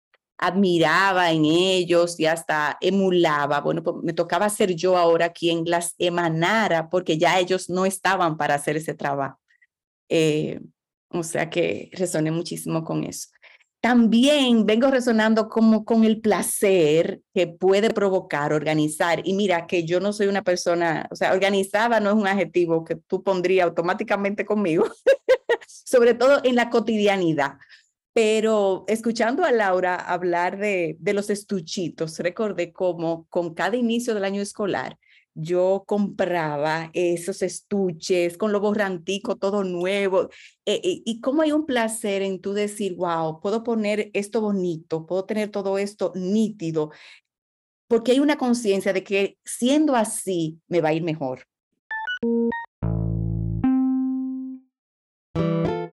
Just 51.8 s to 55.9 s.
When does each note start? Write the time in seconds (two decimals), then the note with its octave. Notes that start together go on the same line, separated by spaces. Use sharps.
51.91 A5
52.07 F#6
52.23 A#3
52.52 A#5
52.83 A1
53.64 C4
55.36 E3 G3
55.65 E4 F4 A4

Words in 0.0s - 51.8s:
admiraba en ellos y hasta emulaba, bueno, pues me tocaba ser yo ahora quien las emanara porque ya ellos no estaban para hacer ese trabajo. Eh, o sea que resoné muchísimo con eso. También vengo resonando como con el placer que puede provocar organizar. Y mira que yo no soy una persona, o sea, organizada no es un adjetivo que tú pondrías automáticamente conmigo, sobre todo en la cotidianidad. Pero escuchando a Laura hablar de, los estuchitos, recordé cómo con cada inicio del año escolar yo compraba esos estuches con lo borrantico, todo nuevo. Eh, eh, y cómo hay un placer en tú decir, wow, puedo poner esto bonito, puedo tener todo esto nítido, porque hay una conciencia de que siendo así me va a ir mejor.